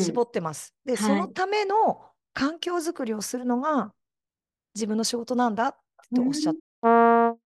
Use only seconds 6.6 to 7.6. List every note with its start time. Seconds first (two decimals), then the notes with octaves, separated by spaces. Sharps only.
6.84 A#3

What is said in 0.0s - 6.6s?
絞ってます。で、そはい。のための環境づくりをするのが自分の仕事なんだっておっしゃっうん。